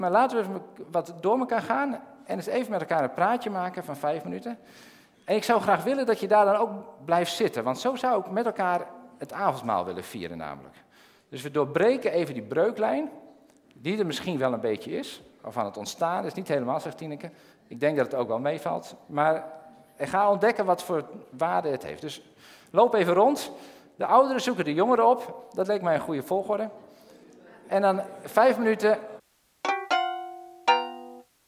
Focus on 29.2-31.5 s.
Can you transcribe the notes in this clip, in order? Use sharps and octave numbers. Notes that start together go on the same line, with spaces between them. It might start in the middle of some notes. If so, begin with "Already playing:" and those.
F#4 G4
F4 F5 F#5
B3 F4 G5 A#5